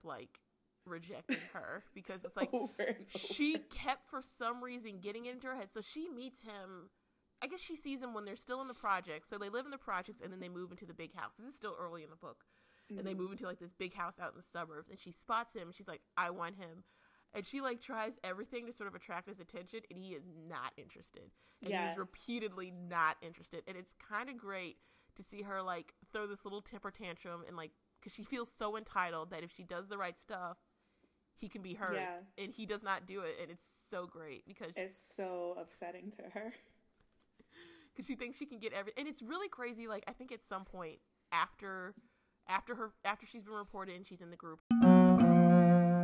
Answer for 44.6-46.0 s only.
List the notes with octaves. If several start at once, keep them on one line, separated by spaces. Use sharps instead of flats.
A#3
F#3 B3
F3 A#3